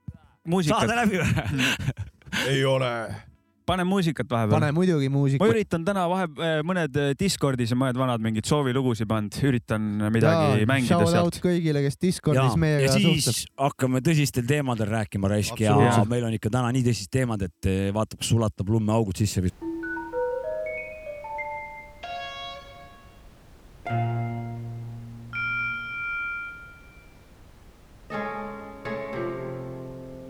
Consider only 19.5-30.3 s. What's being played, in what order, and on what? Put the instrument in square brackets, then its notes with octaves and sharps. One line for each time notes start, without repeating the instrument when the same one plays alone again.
[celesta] E4
F#6
A#5
B4
C5
D#5
C#7
D#7
D5
A5
C7
[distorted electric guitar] C#5 [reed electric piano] F5
[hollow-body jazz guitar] A#2 F5
[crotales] F6 D7
[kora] G#3 C#4 A4 D#5
G#3 A3 A4 C#5
C3 F3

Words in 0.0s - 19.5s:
saade, läbi või? ei ole. Pane muusikat vahepeal pane. muidugi ma muusika. üritan täna vahe, mõned eh, Discordis ja mõned vanad mingid soovilugusid pannud, üritan midagi mängida Shout out sealt. kõigile, kes ja Discordis, meiega ja siis suhtleb. hakkame tõsistel teemadel rääkima raisk ja Absoluutselt. meil on ikka täna nii tõsised teemad, et eh, vaatab, kas sulatab lummeaugud sisse või